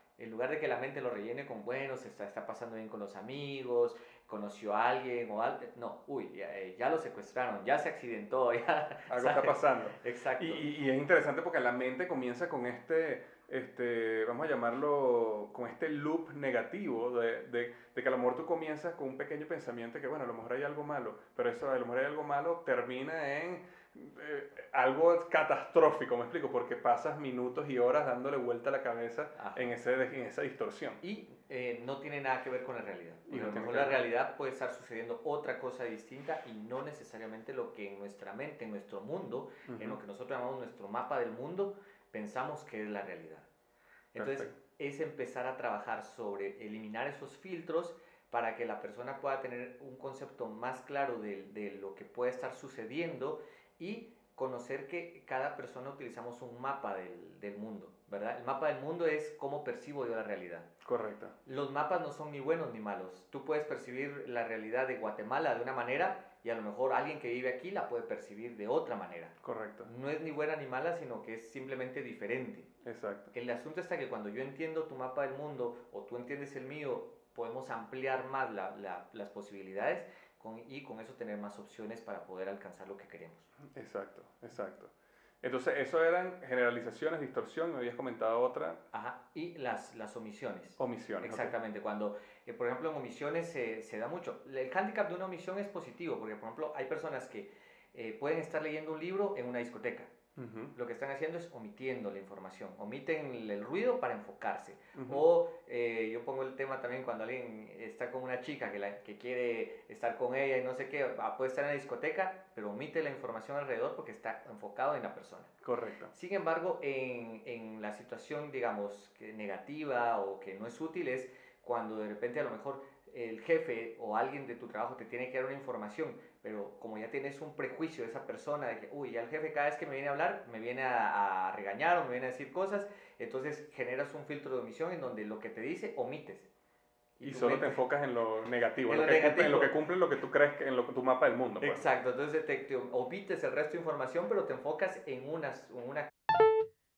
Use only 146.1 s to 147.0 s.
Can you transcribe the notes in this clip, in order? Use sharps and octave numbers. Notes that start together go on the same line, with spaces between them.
A5
F5
A4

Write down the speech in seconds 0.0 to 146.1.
en lugar de que la mente lo rellene con, bueno, se está, está pasando bien con los amigos, conoció a alguien o algo, no, uy, ya, eh, ya, lo secuestraron, ya se accidentó, ya... Algo está pasando. Exacto. Y, y, es interesante porque la mente comienza con este, este, vamos a llamarlo, con este loop negativo de, de, de, que a lo mejor tú comienzas con un pequeño pensamiento que, bueno, a lo mejor hay algo malo, pero eso, a lo mejor hay algo malo, termina en eh, algo catastrófico, me explico, porque pasas minutos y horas dándole vuelta a la cabeza en, ese, en esa distorsión. Y eh, no tiene nada que ver con la realidad. Y a lo mejor la realidad puede estar sucediendo otra cosa distinta y no necesariamente lo que en nuestra mente, en nuestro mundo, en lo que nosotros llamamos nuestro mapa del mundo, pensamos que es la realidad. Entonces, es empezar a trabajar sobre eliminar esos filtros para que la persona pueda tener un concepto más claro de, de lo que puede estar sucediendo y conocer que cada persona utilizamos un mapa del, del, mundo, ¿verdad? El mapa del mundo es cómo percibo yo la realidad. Correcto. Los mapas no son ni buenos ni malos. Tú puedes percibir la realidad de Guatemala de una manera y a lo mejor alguien que vive aquí la puede percibir de otra manera. Correcto. No es ni buena ni mala, sino que es simplemente diferente. Exacto. El asunto está que cuando yo entiendo tu mapa del mundo o tú entiendes el mío, podemos ampliar más la, la, las posibilidades y con eso tener más opciones para poder alcanzar lo que queremos. Exacto, exacto. Entonces, eso eran generalizaciones, distorsión, me habías comentado otra. Ajá, y las, las omisiones. Omisiones. Exactamente, cuando, eh, por ejemplo, en omisiones se, se, da mucho. El handicap de una omisión es positivo, porque, por ejemplo, hay personas que eh, pueden estar leyendo un libro en una discoteca lo que están haciendo es omitiendo la información, omiten el, ruido para enfocarse. O eh, yo pongo el tema también cuando alguien está con una chica que, la, que quiere estar con ella y no sé qué, ah, puede estar en la discoteca, pero omite la información alrededor porque está enfocado en la persona. Correcto. Sin embargo, en, en la situación, digamos, que negativa o que no es útil es cuando de repente a lo mejor el jefe o alguien de tu trabajo te tiene que dar una información, pero como ya tienes un prejuicio de esa persona, de que, uy, ya el jefe cada vez que me viene a hablar, me viene a, regañar o me viene a decir cosas, entonces generas un filtro de omisión en donde lo que te dice, omites. Y, solo te enfocas en lo negativo, en, lo, que Cumple, en lo que cumple lo que tú crees que en lo, tu mapa del mundo. Pues. Exacto, entonces te, omites el resto de información, pero te enfocas en una, en una